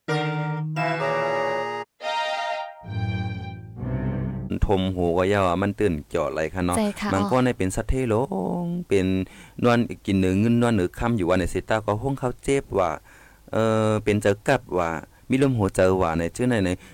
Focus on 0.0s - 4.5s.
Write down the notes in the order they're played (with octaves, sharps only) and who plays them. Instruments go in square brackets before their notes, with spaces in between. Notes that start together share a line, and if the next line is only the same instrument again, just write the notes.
[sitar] D3 A#4 D5 [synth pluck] D#3
[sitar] B2 E3 [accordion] E4 [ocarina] F5 [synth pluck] E7
[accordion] A#2 G#4 A#5 [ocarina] C#5 [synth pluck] D6
[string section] D#5 F5 G5 A#5
A1 F#2 G5
B1 G2 C3